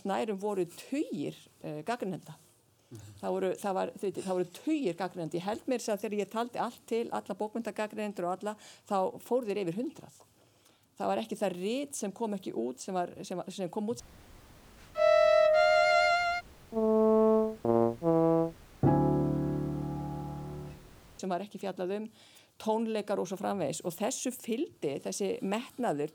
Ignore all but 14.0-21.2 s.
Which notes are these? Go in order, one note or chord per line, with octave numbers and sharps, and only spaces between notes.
D#5 E5
F5
A3
A#2
E3
D2 F#3 C4 D4 E4 G#5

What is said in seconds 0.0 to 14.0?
snærum voru töyir uh, gaggrinenda. Það voru, það, var, það voru töyir gaggrinendi. Ég held mér þess að þegar ég taldi allt til, alla bókmyndagaggrinendur og alla, þá fór þeir yfir hundrað. Það var ekki það rít sem kom ekki út, sem, var, sem, sem kom út